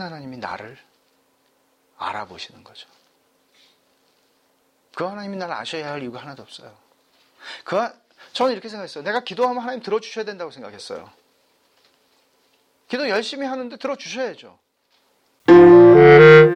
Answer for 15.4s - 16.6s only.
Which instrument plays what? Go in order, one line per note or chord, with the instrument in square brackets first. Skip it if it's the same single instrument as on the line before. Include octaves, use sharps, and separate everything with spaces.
[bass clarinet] G#2 [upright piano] F3
[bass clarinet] A#2
D3
D#3